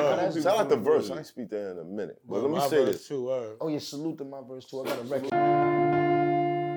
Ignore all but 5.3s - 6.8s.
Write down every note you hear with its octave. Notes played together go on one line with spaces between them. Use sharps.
D3 F4
F4
D3
F4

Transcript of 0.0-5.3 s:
They had a couple people Shout out the from verse. I ain't speak that in a minute. But Well, let me my say verse this. too. Word. Oh yeah, salute to my verse too. I got a record.